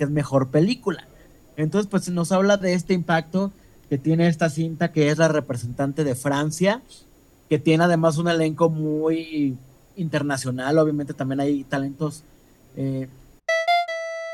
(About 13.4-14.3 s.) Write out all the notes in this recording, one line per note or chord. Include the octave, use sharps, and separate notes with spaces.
E5
F5
E5